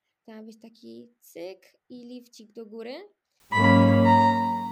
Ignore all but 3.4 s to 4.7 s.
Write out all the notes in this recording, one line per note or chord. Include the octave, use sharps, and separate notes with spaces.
G#2 F#3 A#3 C#4 B5
A#5